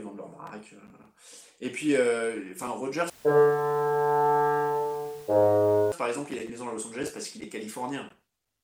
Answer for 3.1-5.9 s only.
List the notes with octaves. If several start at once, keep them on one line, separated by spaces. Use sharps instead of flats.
D3
G#2